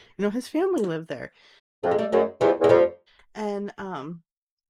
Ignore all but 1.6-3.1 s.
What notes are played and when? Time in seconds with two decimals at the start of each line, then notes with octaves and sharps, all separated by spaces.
1.83 F2 A3
1.91 G#3
1.98 G3 A3
2.12 F#2 F#3 G#3
2.41 E2 F3 G3
2.60 E2 G#3
2.69 F2 F3 G3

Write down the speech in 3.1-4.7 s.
And um